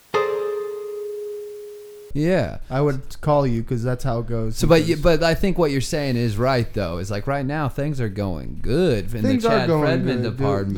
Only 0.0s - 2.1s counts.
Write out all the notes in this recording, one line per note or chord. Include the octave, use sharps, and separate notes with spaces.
G#4 A4 C5 D5 A#5